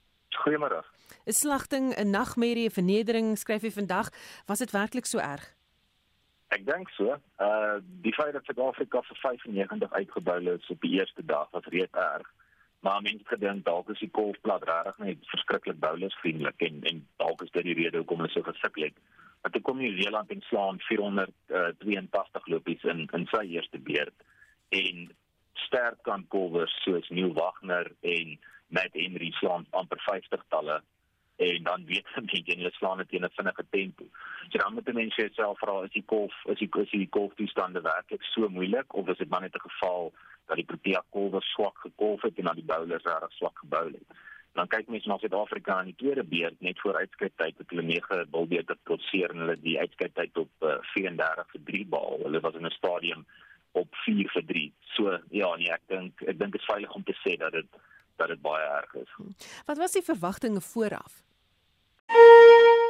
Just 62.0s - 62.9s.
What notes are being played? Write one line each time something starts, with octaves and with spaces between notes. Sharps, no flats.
A#4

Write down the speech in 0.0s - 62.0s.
Goeiemiddag. 'n Slagting, 'n nagmerrie, 'n vernedering, skryf jy vandag. Was dit werklik so erg? Ek dink so. Uh die feit dat Suid-Afrika vir 95 uitgebou is op die eerste dag was reeds erg. Maar mense gedink dalk is die golfplat regtig net verskriklik bowlersvriendelik en en dalk is dit die rede hoekom hulle so gesukkel het. Toe kom New Zealand en slaan 482 uh, lopies in in sy eerste beurt en sterk kan golfers soos Neil Wagner en Matt Henry slaan amper 50 talle en dan weet jy net jy slaan dit in 'n vinnige tempo. So dan moet mense jouself vra is die golf is die is die golftoestande werklik so moeilik of is dit net 'n geval dat die Protea kolwer swak gekolf het en dat die bowlers reg swak gebou het. Dan kyk mense na Suid-Afrika in die tweede beurt net voor uitskyttyd het hulle 9 bilbeter trotseer en hulle die uitskyttyd op uh, 34 vir 3 bal. Hulle was in 'n stadium op 4 vir 3. So ja, nee, ek dink ek dink dit is veilig om te sê dat dit dat dit baie erg is. Wat was die verwagtinge vooraf?